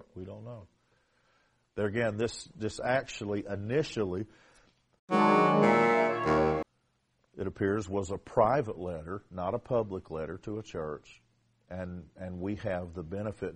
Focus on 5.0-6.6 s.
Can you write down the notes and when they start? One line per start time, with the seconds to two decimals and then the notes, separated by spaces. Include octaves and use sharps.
5.10 D#3 F#3 G#3 D4
5.62 A#2 E5
6.09 C#5
6.25 D#2